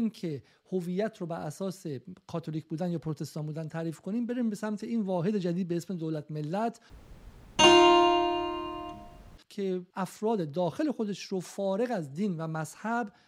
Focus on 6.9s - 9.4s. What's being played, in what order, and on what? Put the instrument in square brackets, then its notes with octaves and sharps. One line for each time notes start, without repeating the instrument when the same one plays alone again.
[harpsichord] D#4 F4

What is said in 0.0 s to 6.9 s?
اینکه هویت رو بر اساس کاتولیک بودن یا پروتستان بودن تعریف کنیم بریم به سمت این واحد جدید به اسم دولت ملت